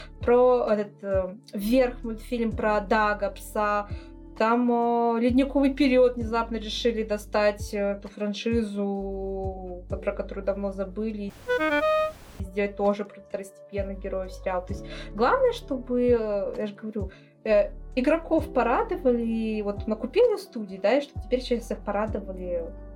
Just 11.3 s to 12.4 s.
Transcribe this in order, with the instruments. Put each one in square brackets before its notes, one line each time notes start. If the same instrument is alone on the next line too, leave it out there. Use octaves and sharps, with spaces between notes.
[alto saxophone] B4
D#4
D4
D#5